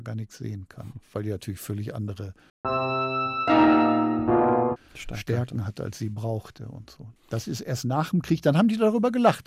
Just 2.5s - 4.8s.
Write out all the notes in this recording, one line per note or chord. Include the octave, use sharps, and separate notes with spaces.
C3 E6
A#2 B3 D4 D#4 G4 F5
B2 D3 A#3 F4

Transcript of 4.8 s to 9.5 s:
Stark Stärken hat, als sie brauchte und so. Das ist erst nach dem Krieg. Dann haben die darüber gelacht.